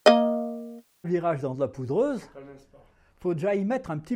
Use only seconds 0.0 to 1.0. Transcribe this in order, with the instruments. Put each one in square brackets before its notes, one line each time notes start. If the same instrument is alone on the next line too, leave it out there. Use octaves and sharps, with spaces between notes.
[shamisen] A#3 D#5